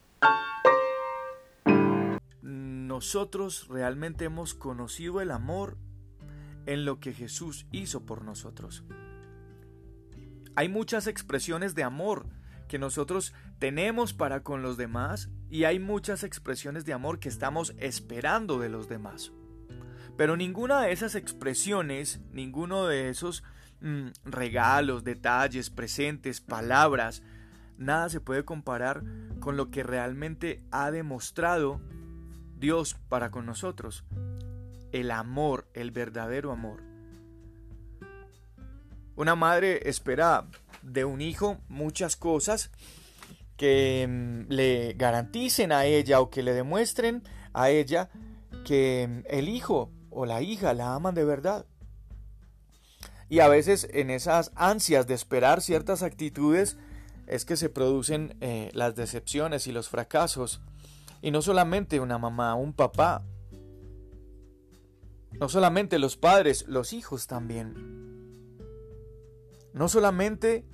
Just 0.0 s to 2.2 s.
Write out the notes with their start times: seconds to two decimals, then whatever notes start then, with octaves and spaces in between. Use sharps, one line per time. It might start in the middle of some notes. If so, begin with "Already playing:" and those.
0.22 A5 C#6 F6 G6
0.65 C5 A#5 D6 A#6
1.66 G1 A2 G3 D#7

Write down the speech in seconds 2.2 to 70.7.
nosotros realmente hemos conocido el amor en lo que Jesús hizo por nosotros. Hay muchas expresiones de amor que nosotros tenemos para con los demás y hay muchas expresiones de amor que estamos esperando de los demás. Pero ninguna de esas expresiones, ninguno de esos mm, regalos, detalles, presentes, palabras, nada se puede comparar con lo que realmente ha demostrado Dios para con nosotros. El amor, el verdadero amor. Una madre espera de un hijo muchas cosas que mm, le garanticen a ella o que le demuestren a ella que mm, el hijo o la hija la aman de verdad. Y a veces en esas ansias de esperar ciertas actitudes es que se producen eh, las decepciones y los fracasos. Y no solamente una mamá, un papá. No solamente los padres, los hijos también. No solamente